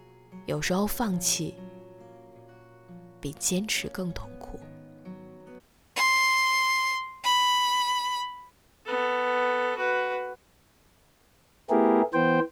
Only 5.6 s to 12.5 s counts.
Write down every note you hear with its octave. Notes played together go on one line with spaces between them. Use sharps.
C6
B5
B3 A4
F#4 B4
A3 B3 E4 G4 G#4 A#4
E3 B3 C5 G5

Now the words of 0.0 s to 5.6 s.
有时候放弃。比坚持更痛苦。